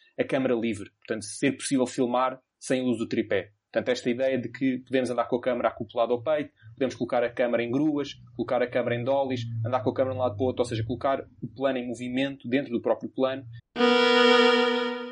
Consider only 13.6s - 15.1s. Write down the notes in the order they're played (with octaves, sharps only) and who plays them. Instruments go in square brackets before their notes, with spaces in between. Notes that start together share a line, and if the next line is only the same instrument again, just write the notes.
[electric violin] B3 A#4